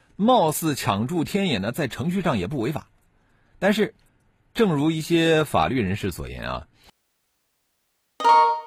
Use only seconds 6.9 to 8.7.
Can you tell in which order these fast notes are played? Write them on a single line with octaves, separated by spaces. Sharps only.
D#5 A#4 C#6